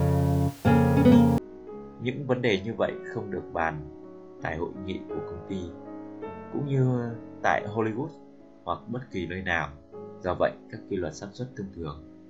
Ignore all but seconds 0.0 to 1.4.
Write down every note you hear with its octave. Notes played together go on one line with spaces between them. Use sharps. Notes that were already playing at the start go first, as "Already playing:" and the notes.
Already playing: F2 C#3
F2 C#3 A#3
C#4
B3
A#3